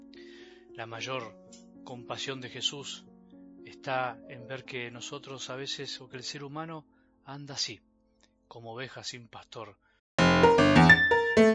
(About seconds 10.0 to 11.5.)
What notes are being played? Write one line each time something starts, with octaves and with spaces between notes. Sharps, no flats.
F1
A#4
G1
E2
A6
A#4
A3